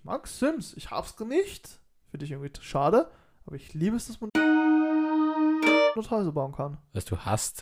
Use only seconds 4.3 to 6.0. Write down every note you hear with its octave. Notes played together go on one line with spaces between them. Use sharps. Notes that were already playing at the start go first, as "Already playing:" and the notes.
D#4 F#5
A#4 D5